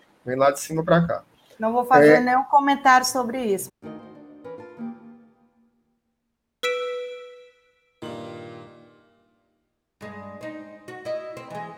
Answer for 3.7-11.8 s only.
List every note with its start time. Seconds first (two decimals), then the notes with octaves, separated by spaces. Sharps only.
3.82 D2 D#3 F4 A#4 D#5
3.99 F#4 C5
4.15 D4
4.44 E3 C#4 A#4 B4
4.58 F4 A#4 A5
4.77 D#3 A#3 E4 G4
6.63 B4 E6 B6 D7 E7
8.02 G2 A#2 D#3 F#7
10.01 G2 G#3
10.41 C4 D#4
10.88 F#4
11.05 E4 D#5
11.37 C4
11.50 E3 G#3